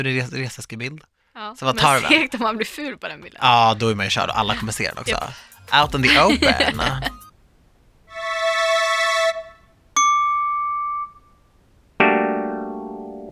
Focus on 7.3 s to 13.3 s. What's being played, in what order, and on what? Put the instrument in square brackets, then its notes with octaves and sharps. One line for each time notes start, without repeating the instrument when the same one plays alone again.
[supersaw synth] E5 C#6 A6 B6
[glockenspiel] D6 C#7
[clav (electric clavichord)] G3 A3 A#3 D4 F#4 G4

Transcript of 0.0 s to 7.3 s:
är det res, resväskebild. ja. Så vad tar Men segt om man blir ful på den bilden. Ja, då är man ju körd och alla kommer se den också. Out in the open.